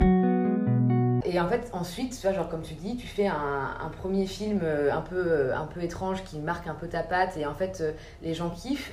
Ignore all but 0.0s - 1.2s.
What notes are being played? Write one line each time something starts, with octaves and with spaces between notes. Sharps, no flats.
F#3 F#4
B3
G#3
B2
F#4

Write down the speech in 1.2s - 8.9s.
Et en fait, ensuite, tu vois, genre comme tu dis, tu fais un, un premier film euh, un peu, euh, un peu étrange qui marque un peu ta patte et en fait, euh, les gens kiffent.